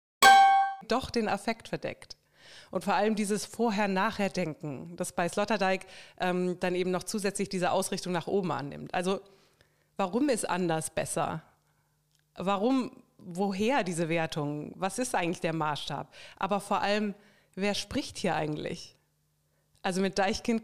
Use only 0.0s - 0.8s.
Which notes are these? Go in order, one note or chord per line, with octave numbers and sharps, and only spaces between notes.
G5 C#6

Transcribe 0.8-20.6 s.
doch den Affekt verdeckt. Und vor allem dieses Vorher-Nachher-Denken, das bei Sloterdijk ähm, dann eben noch zusätzlich diese Ausrichtung nach oben annimmt. Also warum ist anders besser? Warum, woher diese Wertung? Was ist eigentlich der Maßstab? Aber vor allem, wer spricht hier eigentlich? Also mit Deichkind